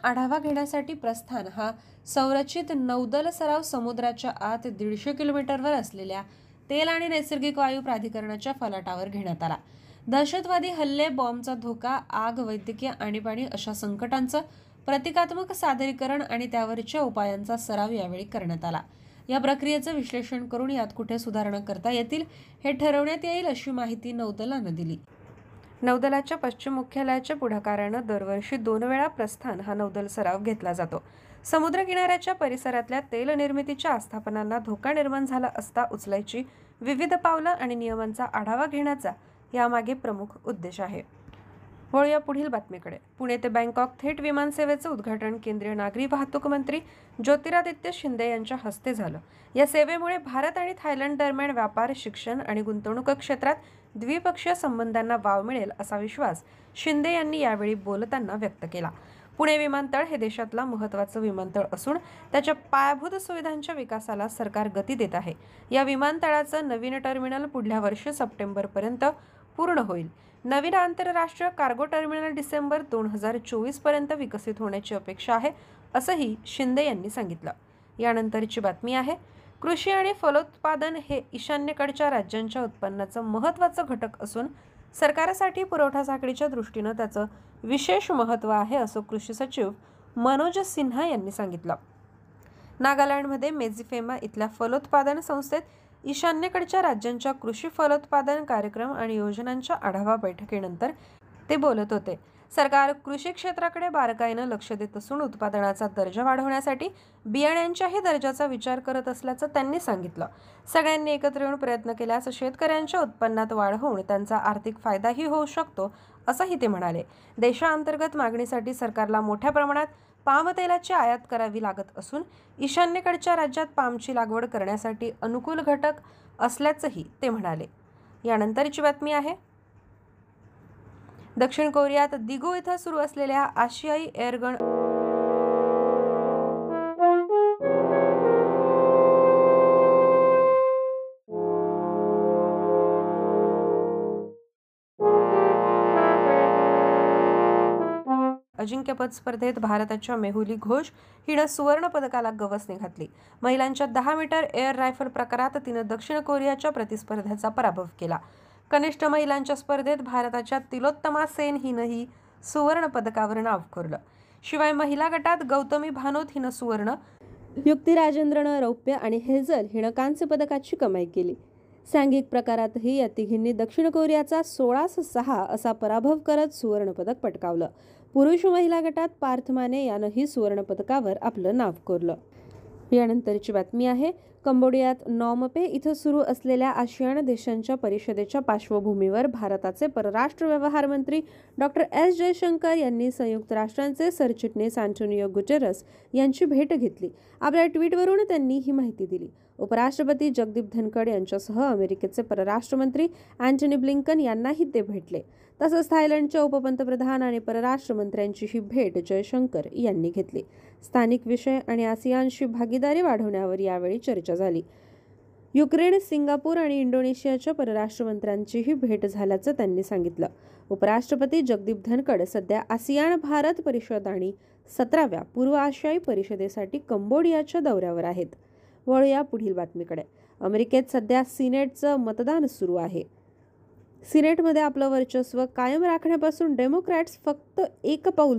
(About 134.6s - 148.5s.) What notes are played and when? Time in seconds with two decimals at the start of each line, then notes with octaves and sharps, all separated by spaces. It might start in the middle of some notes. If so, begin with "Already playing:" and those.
Already playing: E2 E3 A#3
135.76 C4
136.22 C4
136.68 E4
136.98 F4
137.30 G#4
137.61 E2 C3 F3 C#5
137.91 C#5
138.22 A#4
138.53 C5
141.30 G#2 F3 G#3
142.23 C5
142.69 C5
143.15 A#4
145.00 A#2 F3 G#3 G#4
145.30 G4
145.61 F4
145.92 E4
146.23 C#4
146.54 C#4
147.77 E4
148.08 C4